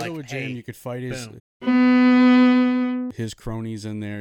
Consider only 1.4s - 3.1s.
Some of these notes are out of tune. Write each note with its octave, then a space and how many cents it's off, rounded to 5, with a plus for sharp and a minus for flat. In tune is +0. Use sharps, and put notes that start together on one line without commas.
B3 +25